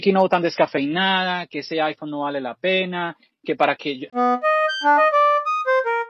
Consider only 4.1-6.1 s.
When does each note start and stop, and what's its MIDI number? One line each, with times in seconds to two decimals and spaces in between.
4.15 4.34 59
4.43 4.66 75
4.68 4.83 91
4.84 4.97 62
4.97 5.08 75
5.13 5.37 74
5.46 5.61 87
5.67 5.79 72
5.86 6.01 70